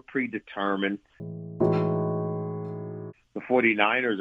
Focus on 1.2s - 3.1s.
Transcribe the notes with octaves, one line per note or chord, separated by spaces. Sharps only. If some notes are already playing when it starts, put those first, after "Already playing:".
Already playing: A2 E3 G#3
A2 E3 G#3 D#4 F#4